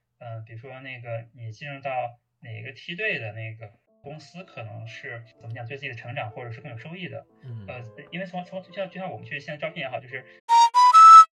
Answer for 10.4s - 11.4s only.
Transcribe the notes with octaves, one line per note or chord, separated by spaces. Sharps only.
A#5
B5
E6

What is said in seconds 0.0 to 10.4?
嗯、呃比如说那个你进入到哪个梯队的那个公司，可能是怎么讲对自己的成长或者是更有收益的。嗯呃，因为从从就像就像我们去现在招聘也好，就是